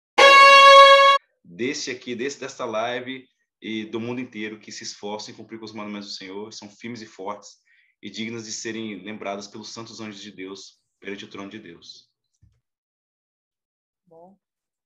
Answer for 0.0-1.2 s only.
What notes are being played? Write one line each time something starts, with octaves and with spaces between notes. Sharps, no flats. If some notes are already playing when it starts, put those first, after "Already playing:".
C#5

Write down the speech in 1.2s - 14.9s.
desse aqui, desse desta live e do mundo inteiro que se esforçam em cumprir com os mandamentos do Senhor, são firmes e fortes e dignas de serem lembradas pelos santos anjos de Deus perante o trono de Deus. Bom.